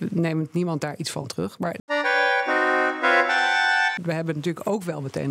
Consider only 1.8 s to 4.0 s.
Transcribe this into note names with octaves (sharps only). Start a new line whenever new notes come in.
D4 D5 A#5
B4 C#5 G5
C4 D#4 F#4
C4 F4 B4 C#5 E5 F5
F#5 G5 A5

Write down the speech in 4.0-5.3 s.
we hebben natuurlijk ook wel meteen